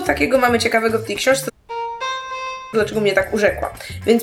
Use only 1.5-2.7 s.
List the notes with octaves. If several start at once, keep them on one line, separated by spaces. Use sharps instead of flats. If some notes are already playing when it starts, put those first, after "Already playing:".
A#4
C5
C5